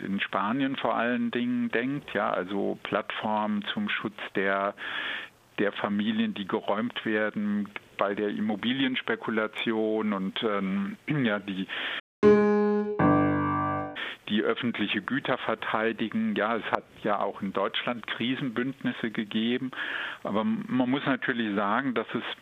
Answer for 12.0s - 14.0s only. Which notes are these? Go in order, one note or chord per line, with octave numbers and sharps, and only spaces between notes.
G#3
G1